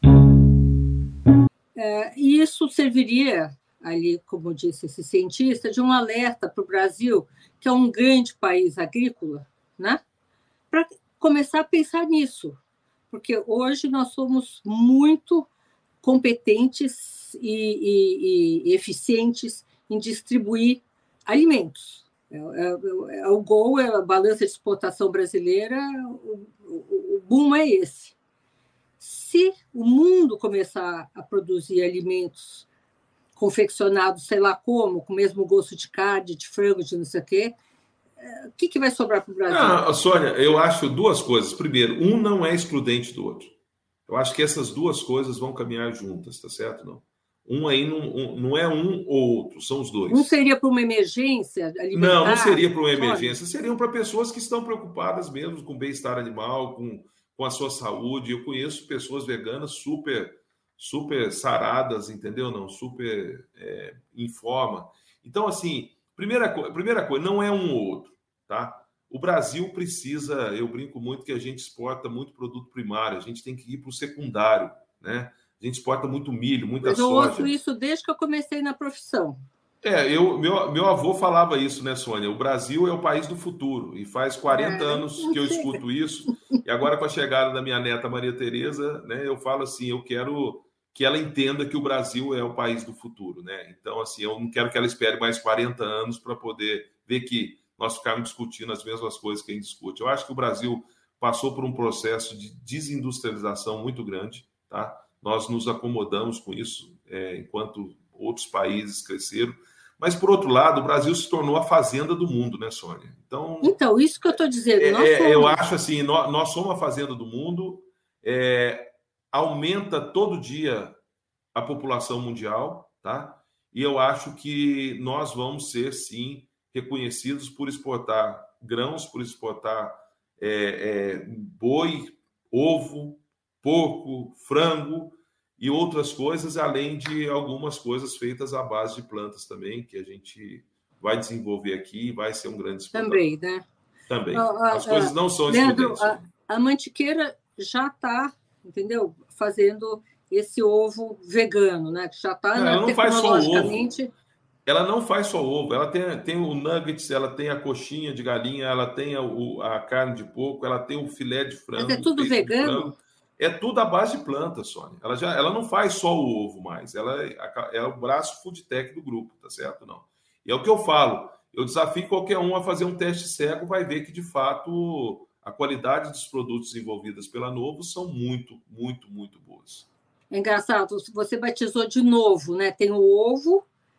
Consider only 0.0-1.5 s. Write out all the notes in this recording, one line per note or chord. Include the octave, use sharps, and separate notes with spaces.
C#2 C#3 G#3 C#4
B2 F#3 C#4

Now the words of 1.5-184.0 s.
É, e isso serviria ali, como disse esse cientista, de um alerta para o Brasil, que é um grande país agrícola, né? para começar a pensar nisso, porque hoje nós somos muito competentes e, e, e eficientes em distribuir alimentos. É, é, é, o gol, é a balança de exportação brasileira, o, o, o boom é esse. Se o mundo começar a produzir alimentos confeccionados, sei lá como, com o mesmo gosto de carne, de frango, de não sei o quê, é, o que, que vai sobrar para o Brasil? Ah, Sônia, eu acho duas coisas. Primeiro, um não é excludente do outro. Eu acho que essas duas coisas vão caminhar juntas, tá certo? Não. Um aí não, um, não é um ou outro, são os dois. Um seria para uma emergência alimentar? Não, não seria para uma emergência. Seriam para pessoas que estão preocupadas mesmo com o bem-estar animal, com, com a sua saúde. Eu conheço pessoas veganas super super saradas, entendeu? Não, super é, em forma. Então, assim, primeira, primeira coisa, não é um ou outro, tá? O Brasil precisa, eu brinco muito que a gente exporta muito produto primário, a gente tem que ir para o secundário, né? A gente exporta muito milho, muita Mas eu soja. Eu ouço isso desde que eu comecei na profissão. É, eu, meu, meu avô falava isso, né, Sônia? O Brasil é o país do futuro. E faz 40 é, anos que eu escuto isso. E agora, com a chegada da minha neta Maria Tereza, né, eu falo assim: eu quero que ela entenda que o Brasil é o país do futuro, né? Então, assim, eu não quero que ela espere mais 40 anos para poder ver que nós ficamos discutindo as mesmas coisas que a gente discute. Eu acho que o Brasil passou por um processo de desindustrialização muito grande, tá? Nós nos acomodamos com isso, é, enquanto outros países cresceram. Mas, por outro lado, o Brasil se tornou a fazenda do mundo, né, Sônia? Então, então isso que eu estou dizendo. É, é, eu acho assim, nós, nós, somos a fazenda do mundo, é, aumenta todo dia a população mundial, tá? E eu acho que nós vamos ser, sim, reconhecidos por exportar grãos, por exportar é, é, boi, ovo, porco, frango e outras coisas, além de algumas coisas feitas à base de plantas também, que a gente vai desenvolver aqui e vai ser um grande exportador. Também, né? Também. As coisas não são Leandro, a, a mantiqueira já está, entendeu? Fazendo esse ovo vegano, né? Que já está ela não faz só ovo. Ela não faz só ovo, ela tem, tem o nuggets, ela tem a coxinha de galinha, ela tem a, o, a carne de porco, ela tem o filé de frango. Mas é tudo vegano? É tudo à base de planta, Sônia. Ela, já, ela não faz só o ovo mais, ela é, é o braço food tech do grupo, tá certo? Não. E é o que eu falo. Eu desafio qualquer um a fazer um teste cego, vai ver que de fato a qualidade dos produtos desenvolvidos pela Novo são muito, muito, muito boas. É engraçado, você batizou de novo, né? Tem o ovo,